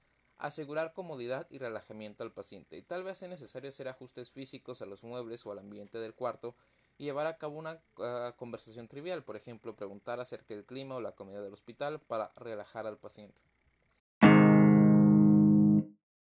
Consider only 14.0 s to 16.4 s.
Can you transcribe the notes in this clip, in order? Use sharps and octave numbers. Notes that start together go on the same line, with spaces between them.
G#2 C3 D#3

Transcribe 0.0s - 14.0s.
Asegurar comodidad y relajamiento al paciente. Tal vez sea necesario hacer ajustes físicos a los muebles o al ambiente del cuarto y llevar a cabo una ah, conversación trivial, por ejemplo, preguntar acerca del clima o la comida del hospital para relajar al paciente.